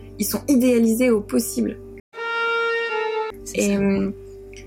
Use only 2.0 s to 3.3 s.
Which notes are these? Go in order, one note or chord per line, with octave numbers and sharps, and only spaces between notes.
A#4
A4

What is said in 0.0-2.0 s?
ils sont idéalisés au possible.